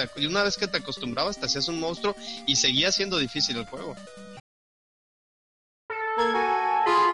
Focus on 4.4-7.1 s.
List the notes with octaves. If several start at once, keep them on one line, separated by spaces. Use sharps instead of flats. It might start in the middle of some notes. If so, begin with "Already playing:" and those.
A4
A#3 G#6
F#4 G#5
F4 G#4 B5